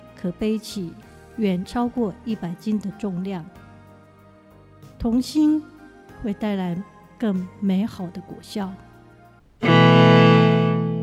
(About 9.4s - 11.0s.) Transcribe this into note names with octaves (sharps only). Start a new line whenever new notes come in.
B2 E3 A3